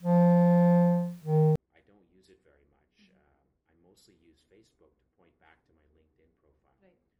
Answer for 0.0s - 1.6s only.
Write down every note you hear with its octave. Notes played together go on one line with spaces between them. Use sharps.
F3
D#3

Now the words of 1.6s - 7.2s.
I don't use it very much. Mhm. Um, I mostly use Facebook to point back to my LinkedIn profile right.